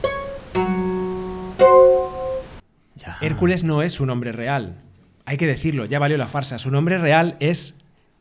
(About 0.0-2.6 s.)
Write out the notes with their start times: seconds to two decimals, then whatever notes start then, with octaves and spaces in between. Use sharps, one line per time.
0.04 C#5
0.55 F#3
1.59 F#4 C5